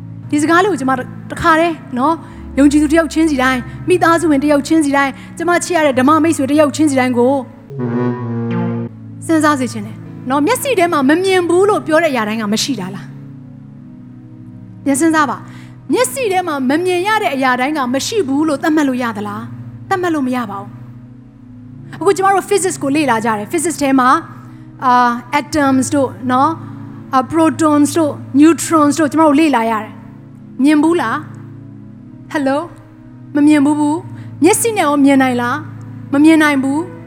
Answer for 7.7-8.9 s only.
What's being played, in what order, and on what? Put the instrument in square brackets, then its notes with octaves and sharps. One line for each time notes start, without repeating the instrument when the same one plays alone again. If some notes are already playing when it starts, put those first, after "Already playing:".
Already playing: [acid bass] C#3
[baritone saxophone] B2
A#2
B2
A#2
[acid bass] F3